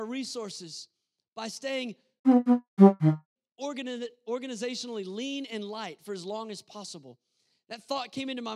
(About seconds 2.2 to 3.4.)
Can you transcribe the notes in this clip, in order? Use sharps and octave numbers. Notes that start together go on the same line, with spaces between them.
C4
B3
B3
G3
D#3